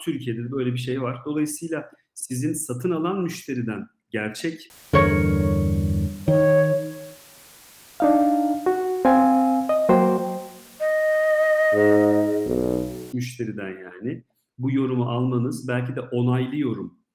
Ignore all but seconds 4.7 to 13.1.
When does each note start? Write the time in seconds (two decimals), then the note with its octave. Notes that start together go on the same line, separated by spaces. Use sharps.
4.93 E2 G2 D3 A#4 C#5
6.28 D#3 C#5
8.00 D4 D#4 F5
8.66 F#4
9.05 C4 F5 G#5
9.69 D#5
9.89 F#3 A#3 F#4 C5 G5
10.80 D#5
11.74 G#2
12.46 B1